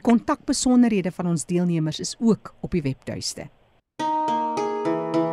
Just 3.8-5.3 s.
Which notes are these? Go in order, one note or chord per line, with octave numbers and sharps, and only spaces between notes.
D#4
A#3
G#4
E3
E3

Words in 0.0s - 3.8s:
kontakbesonderhede van ons deelnemers is ook op die webtuiste.